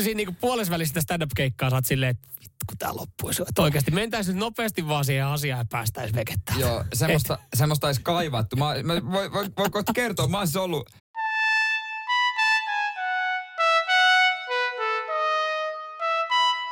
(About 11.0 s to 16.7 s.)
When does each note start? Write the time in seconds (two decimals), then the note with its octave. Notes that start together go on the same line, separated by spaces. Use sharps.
11.17 A5
12.08 B5
12.37 A5
12.67 G#5
12.97 F#5
13.59 E5
13.89 F#5
14.49 B4
14.79 A4
15.10 D#5
16.01 E5
16.30 B5